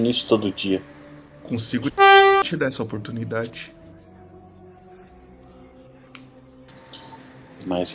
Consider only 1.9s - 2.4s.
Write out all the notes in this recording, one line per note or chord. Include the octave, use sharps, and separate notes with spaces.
G4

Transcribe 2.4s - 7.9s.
te dar essa oportunidade. Mas